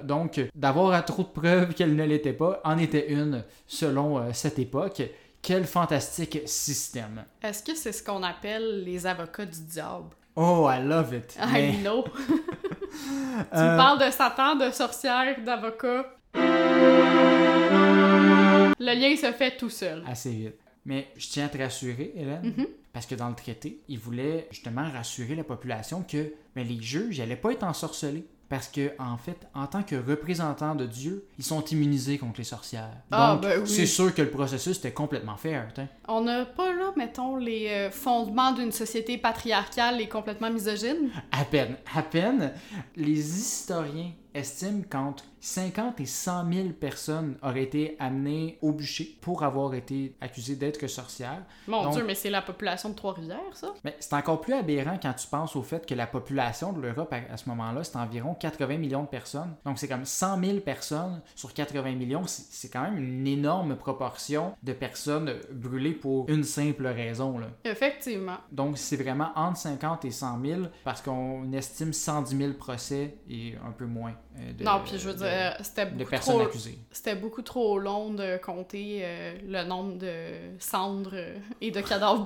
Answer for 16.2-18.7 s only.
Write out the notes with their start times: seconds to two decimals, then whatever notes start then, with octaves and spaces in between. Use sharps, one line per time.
16.35 F3 C4 E4
17.70 G3 D4
18.37 G4